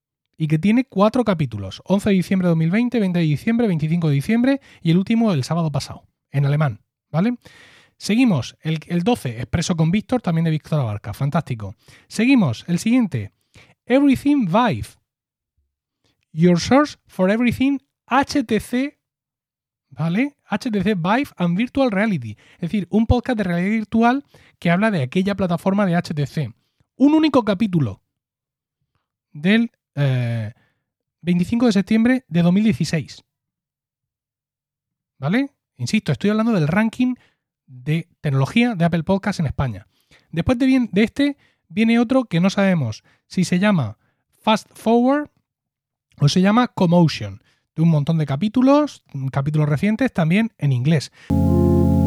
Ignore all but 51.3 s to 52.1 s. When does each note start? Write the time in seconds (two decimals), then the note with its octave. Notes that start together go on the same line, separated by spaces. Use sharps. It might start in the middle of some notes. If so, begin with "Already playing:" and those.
Already playing: F2 C#3 F3 A3 C#4
51.47 F4